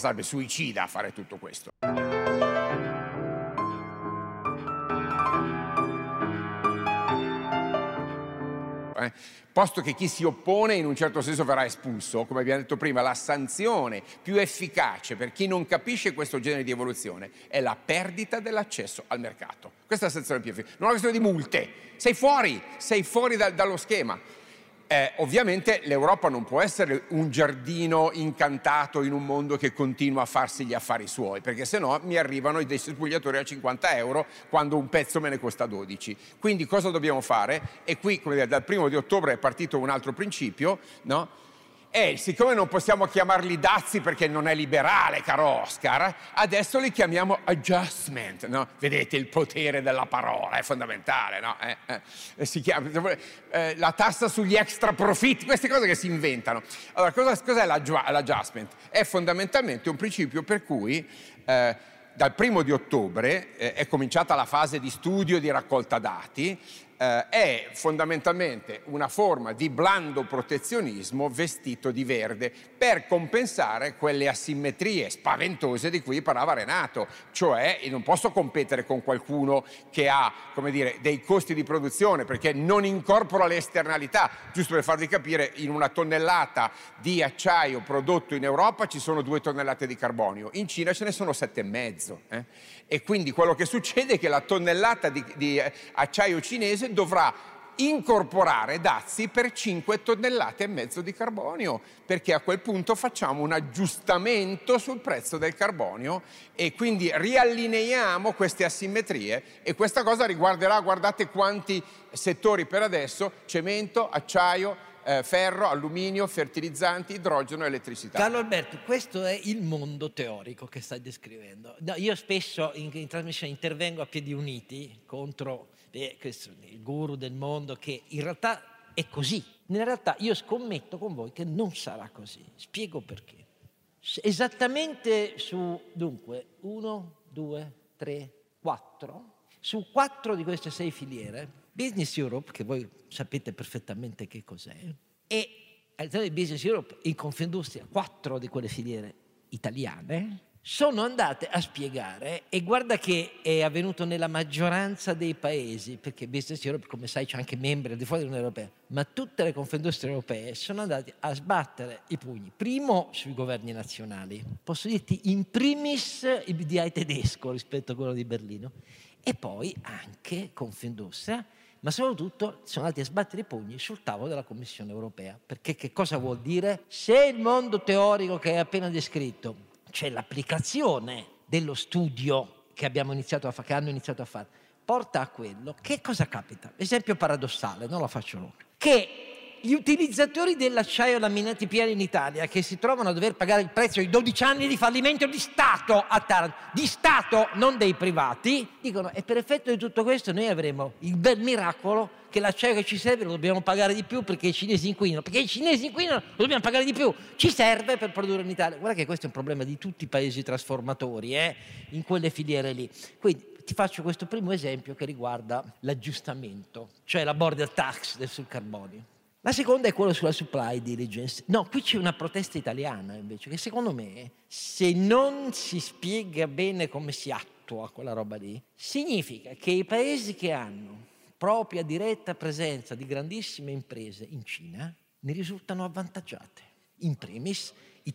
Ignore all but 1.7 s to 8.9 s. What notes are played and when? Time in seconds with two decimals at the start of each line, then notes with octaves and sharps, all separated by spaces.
1.82 B2 E5
1.87 E2
1.97 C5
2.12 A4
2.26 E2 B2 C5
2.41 D5
2.56 E5
2.70 D2 C3 E3
3.14 D2 C3 E3
3.57 G#2 E3 C6
4.02 G#2 E3
4.45 E2 D3 D6
4.67 E6
4.89 E2 E6
4.93 D3
5.11 E6
5.19 D6
5.26 C6
5.33 E2 C3 E3 D6
5.77 E2 C3 E3 D6
6.20 G#2 E3
6.64 G#2 E3 D6
6.86 G#5
7.08 C2 C3 E3 A5
7.52 C2 C3 E3 F5
7.74 D5
7.96 F2 D3
8.40 F2 D3